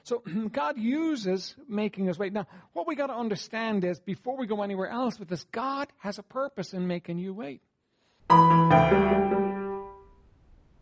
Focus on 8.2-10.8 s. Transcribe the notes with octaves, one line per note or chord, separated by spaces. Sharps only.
E3 B5
E3
D2 G5
G3
G3
G3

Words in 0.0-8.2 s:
So God uses making us wait. Now, what we got to understand is, before we go anywhere else with this, God has a purpose in making you wait.